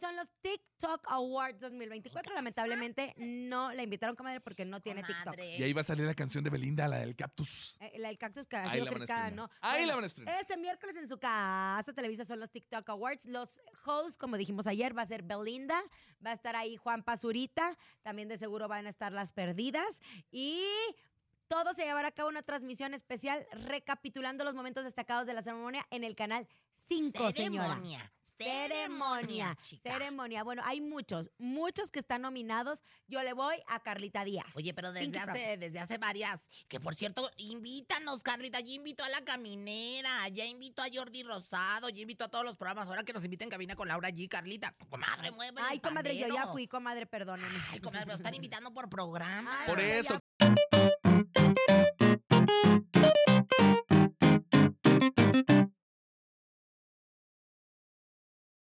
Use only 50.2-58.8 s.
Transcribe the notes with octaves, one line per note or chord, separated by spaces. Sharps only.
A#2 G#3 D5
D5
G#2 G3 D5
G2 F3 G#3
G2 D#3 G3 C5
C5
F2 C3 G3 D5
A#2 G#3
C3 F3 G#3 A#4
G#4
G#2 F3 G#3
F2 D3 F3 G#3
D#5
D5
C3 G3 C5
C5
G2 D3 G3 A#4
G2 D#3 G3
F2 D#3 G#3 C4
G2 D3 G#3 C4
C3 D#3 G3 A#3
C4
G#2 D#3 G3 A#3
C4
C3 G3 D4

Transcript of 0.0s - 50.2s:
son los TikTok Awards 2024. Lamentablemente no la invitaron, comadre, porque no tiene TikTok. Y ahí va a salir la canción de Belinda, la del cactus. Eh, La del cactus que ha Ahí sido la van a criticada, estrenar. ¿no? Ahí la van a estrenar. Este miércoles en su casa Televisa son los TikTok Awards. Los hosts, como dijimos ayer, va a ser Belinda, va a estar ahí Juan Pazurita, también de seguro van a estar las perdidas y todo se llevará a cabo una transmisión especial recapitulando los momentos destacados de la ceremonia en el canal 5, señora. Ceremonia. Ceremonia. chica. Ceremonia. Bueno, hay muchos, muchos que están nominados. Yo le voy a Carlita Díaz. Oye, pero desde Pinky hace, Promise. desde hace varias, que por cierto, invítanos, Carlita. Yo invito a La Caminera, ya invito a Jordi Rosado, yo invito a todos los programas. Ahora que nos inviten cabina con Laura G, Carlita. Comadre, mueve Ay, el comadre, yo ya fui, comadre, perdóneme. Ay, comadre, me están invitando por programa. Ay, Por eso,